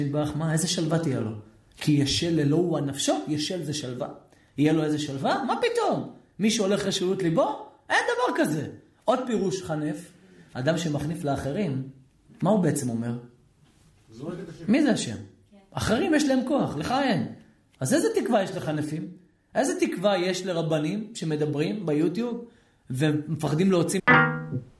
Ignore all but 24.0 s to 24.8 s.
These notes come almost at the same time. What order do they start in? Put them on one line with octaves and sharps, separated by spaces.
B3 D#3 A#3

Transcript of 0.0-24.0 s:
יתברך, מה, איזה שלווה תהיה לו? כי ישל אלוהו הנפשו, ישל זה שלווה. יהיה לו איזה שלווה? מה פתאום? מי שהולך רשעות ליבו? אין דבר כזה. עוד פירוש חנף, אדם שמחניף לאחרים, מה הוא בעצם אומר? מי זה השם? אחרים יש להם כוח, לך אין. אז איזה תקווה יש לחנפים? איזה תקווה יש לרבנים שמדברים ביוטיוב ומפחדים להוציא